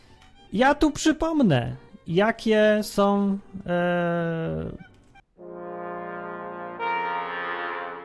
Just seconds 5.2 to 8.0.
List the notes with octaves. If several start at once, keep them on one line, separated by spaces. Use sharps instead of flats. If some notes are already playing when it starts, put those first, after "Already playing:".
A#1 A#2 F3 G#3
F2 C#3 F3 A#4